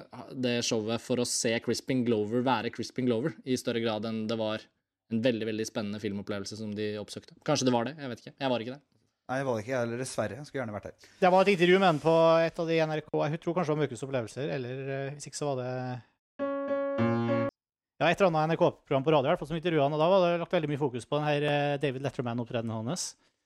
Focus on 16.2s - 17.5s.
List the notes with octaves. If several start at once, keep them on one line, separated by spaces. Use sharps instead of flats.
C#4
C#4
A#2
C#4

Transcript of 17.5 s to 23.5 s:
ja, et eller annet NRK-program på radio i hvert fall som intervjua han, og da var det lagt veldig mye fokus på den her eh, David Letterman-opptredenen hans,